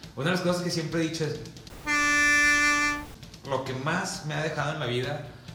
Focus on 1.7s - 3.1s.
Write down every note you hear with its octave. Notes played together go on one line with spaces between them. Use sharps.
D4